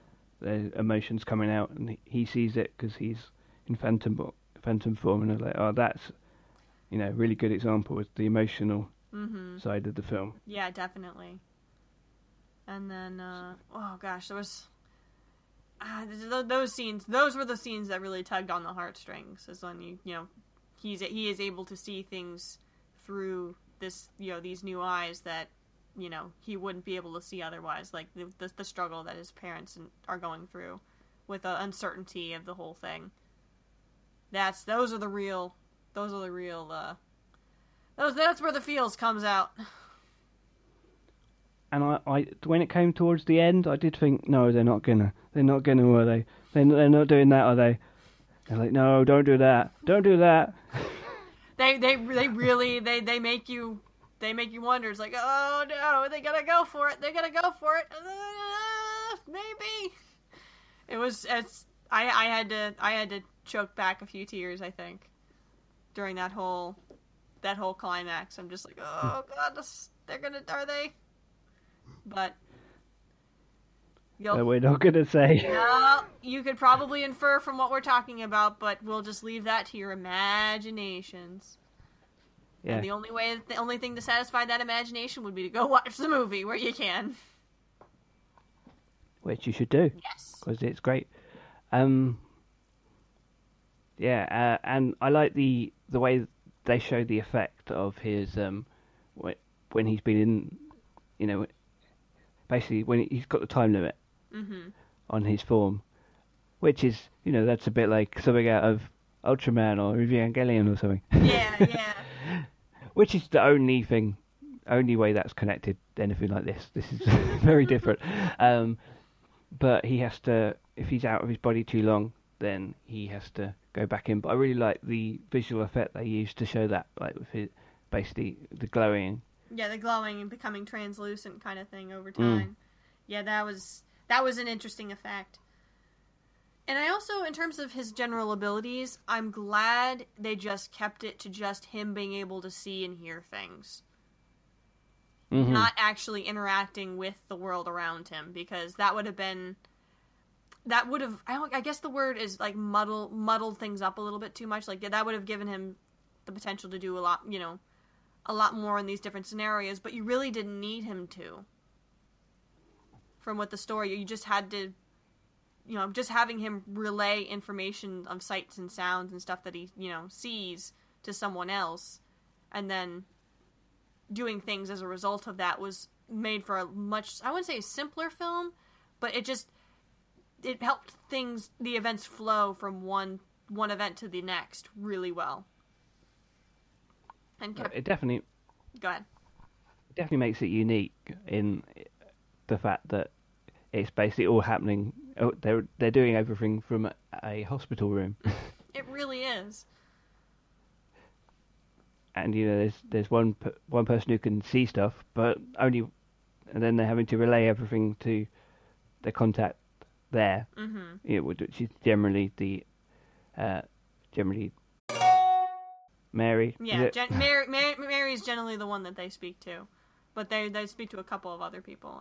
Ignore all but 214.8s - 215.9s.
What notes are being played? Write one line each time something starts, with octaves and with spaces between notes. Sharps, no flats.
D5
A#4
F#4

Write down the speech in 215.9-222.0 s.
Mary. Yeah? Gen- Mary, Mary, is generally the one that they speak to, but they they speak to a couple of other people.